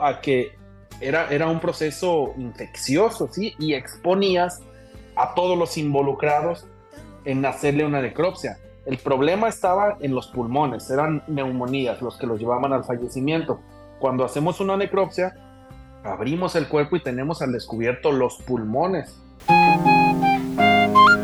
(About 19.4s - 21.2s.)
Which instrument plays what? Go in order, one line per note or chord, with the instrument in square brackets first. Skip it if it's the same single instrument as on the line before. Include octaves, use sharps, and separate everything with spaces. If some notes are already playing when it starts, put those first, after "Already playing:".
[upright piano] F3 [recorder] G#5
[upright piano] D#3
[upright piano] C3 [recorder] G#5
[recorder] G5
[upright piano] G#2 [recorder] F5
[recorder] C6
F6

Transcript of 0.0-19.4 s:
a que era, era un proceso infeccioso, ¿sí? Y exponías a todos los involucrados en hacerle una necropsia. El problema estaba en los pulmones, eran neumonías los que los llevaban al fallecimiento. Cuando hacemos una necropsia, abrimos el cuerpo y tenemos al descubierto los pulmones.